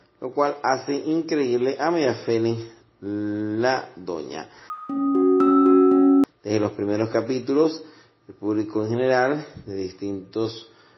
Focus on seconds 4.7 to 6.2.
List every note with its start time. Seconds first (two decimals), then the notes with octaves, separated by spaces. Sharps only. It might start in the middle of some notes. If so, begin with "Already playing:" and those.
Already playing: D#6
4.89 C#4
5.15 F#4
5.40 C#4 E6
5.66 F#4
5.91 C#4